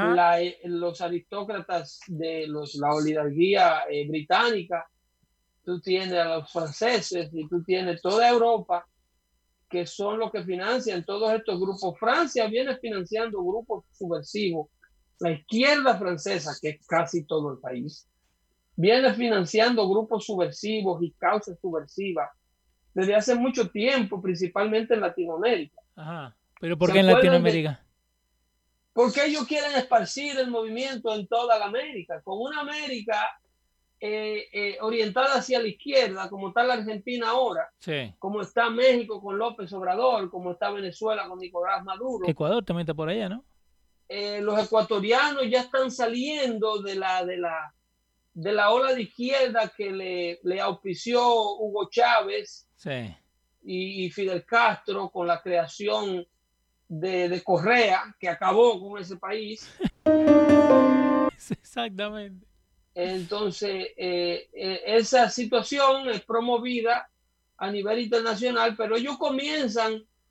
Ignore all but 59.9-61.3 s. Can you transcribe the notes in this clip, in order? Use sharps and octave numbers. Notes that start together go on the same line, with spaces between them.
D#4
D4
D4
C4